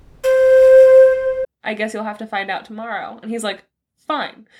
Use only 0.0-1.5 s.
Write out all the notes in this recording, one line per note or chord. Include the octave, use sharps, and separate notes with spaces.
C5